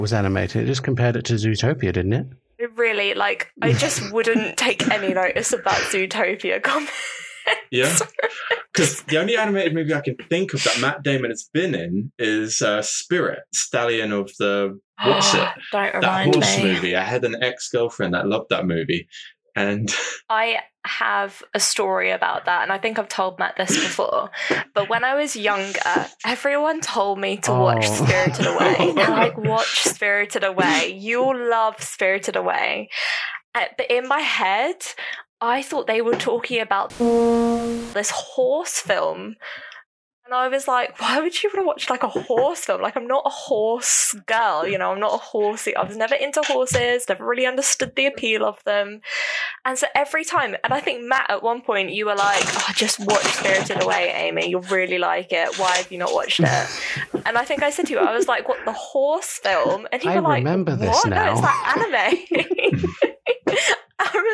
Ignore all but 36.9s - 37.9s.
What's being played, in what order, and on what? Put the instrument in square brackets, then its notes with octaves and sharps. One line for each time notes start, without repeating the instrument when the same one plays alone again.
[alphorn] A#3